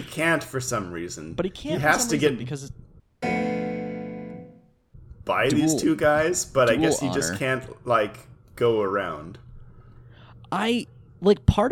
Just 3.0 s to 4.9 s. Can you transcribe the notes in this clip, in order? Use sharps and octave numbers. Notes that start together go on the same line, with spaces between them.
D2 B2 F3 B3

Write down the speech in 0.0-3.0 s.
can't for some reason. but he can't. He has to get because